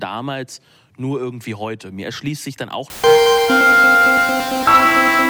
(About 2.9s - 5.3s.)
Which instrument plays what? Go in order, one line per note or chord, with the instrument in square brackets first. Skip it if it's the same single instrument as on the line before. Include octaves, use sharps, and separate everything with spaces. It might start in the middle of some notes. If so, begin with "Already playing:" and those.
[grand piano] A#4 [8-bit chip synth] G5 C6 G6
[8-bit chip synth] C4 [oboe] F5
[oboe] E4 [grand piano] C#6 E6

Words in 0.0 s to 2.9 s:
damals nur irgendwie heute. Mir erschließt sich dann auch